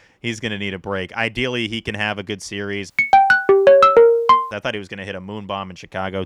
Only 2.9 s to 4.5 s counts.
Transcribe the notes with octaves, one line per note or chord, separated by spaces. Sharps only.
C#7
G5
F#6
G4
C#5
E6
A#4
C6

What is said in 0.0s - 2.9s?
he's going to need a break. Ideally, he can have a good series.